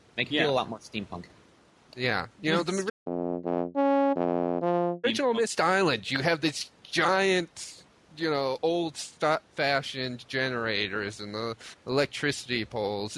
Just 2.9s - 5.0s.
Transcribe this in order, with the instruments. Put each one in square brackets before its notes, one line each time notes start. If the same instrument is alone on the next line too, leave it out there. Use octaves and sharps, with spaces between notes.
[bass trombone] F2
F2
C#4
F2
F3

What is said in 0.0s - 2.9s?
Make it Yeah. feel a lot more steampunk. yeah, you know the Steampunk.